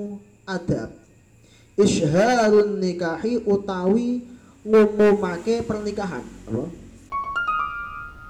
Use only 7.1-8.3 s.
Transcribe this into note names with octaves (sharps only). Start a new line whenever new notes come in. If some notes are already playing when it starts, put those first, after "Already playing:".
C#6
C#6
F6
D#6
D6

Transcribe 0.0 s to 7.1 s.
adab Isharun nikahi utawi ngumumake pernikahan?